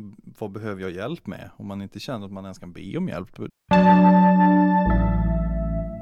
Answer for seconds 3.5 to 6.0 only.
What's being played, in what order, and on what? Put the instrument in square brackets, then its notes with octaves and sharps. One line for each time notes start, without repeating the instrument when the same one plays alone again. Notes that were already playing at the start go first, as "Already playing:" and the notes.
[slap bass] F#3 [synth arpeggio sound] D4 A5 A6
[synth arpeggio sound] A1 E5